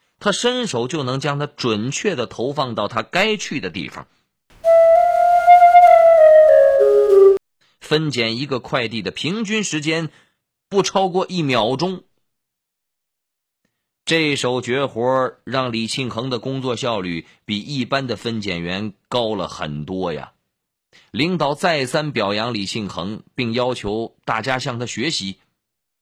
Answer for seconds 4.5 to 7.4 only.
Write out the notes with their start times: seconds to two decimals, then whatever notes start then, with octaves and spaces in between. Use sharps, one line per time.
4.65 E5
4.96 F5
5.82 F5
5.87 E5
6.18 D#5
6.48 C#5
6.79 G#4
7.09 G4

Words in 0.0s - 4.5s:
他伸手就能将它准确的投放到他该去的地方。